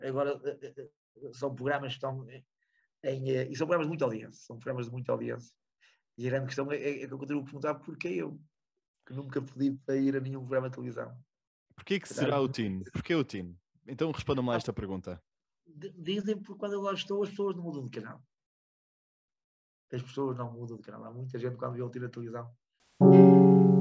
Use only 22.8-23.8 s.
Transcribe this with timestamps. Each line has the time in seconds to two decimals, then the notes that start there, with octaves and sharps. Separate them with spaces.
23.00 C#3 F#3 C#4 G4